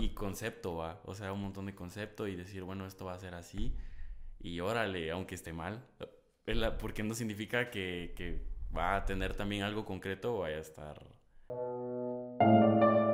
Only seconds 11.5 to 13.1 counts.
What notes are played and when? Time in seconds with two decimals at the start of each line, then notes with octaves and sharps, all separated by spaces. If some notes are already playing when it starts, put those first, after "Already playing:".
Already playing: B2
12.40 A2 G#3 F5
12.62 D5
12.81 D5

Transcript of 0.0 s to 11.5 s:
Y concepto, va. O sea, un montón de concepto y decir, bueno, esto va a ser así y órale, aunque esté mal, porque no significa que, va a tener también algo concreto o vaya a estar